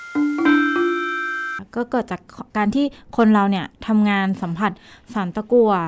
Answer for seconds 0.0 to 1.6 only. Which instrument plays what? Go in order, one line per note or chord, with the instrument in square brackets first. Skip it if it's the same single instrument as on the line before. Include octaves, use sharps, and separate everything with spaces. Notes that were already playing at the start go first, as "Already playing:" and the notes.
Already playing: [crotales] F6 C7
[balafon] D4
E4
[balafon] D4 [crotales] E6 G6 D7
[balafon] F4